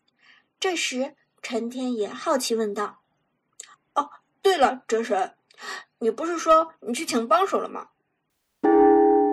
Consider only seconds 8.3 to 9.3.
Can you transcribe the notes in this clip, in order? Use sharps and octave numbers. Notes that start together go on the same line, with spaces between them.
D4 E4 G#4 G5 A6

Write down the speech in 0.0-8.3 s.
这时，陈天也好奇问道：“哦，对了，哲神，你不是说你去请帮手了吗？